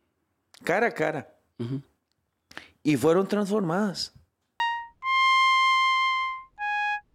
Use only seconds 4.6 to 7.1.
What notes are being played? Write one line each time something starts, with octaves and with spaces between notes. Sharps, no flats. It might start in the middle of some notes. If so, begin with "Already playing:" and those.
Already playing: A#5
C6
G#5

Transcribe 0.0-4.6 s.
Cara a cara. Y fueron transformadas.